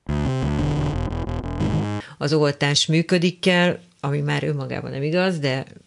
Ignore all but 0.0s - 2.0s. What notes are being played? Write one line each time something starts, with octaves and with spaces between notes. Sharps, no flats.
D2
C3
D2
E1 D3
E1
E1
E1
E1
E1
G#2 D#3
D#3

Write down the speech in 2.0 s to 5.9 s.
az oltás működikkel, ami már önmagában nem igaz, de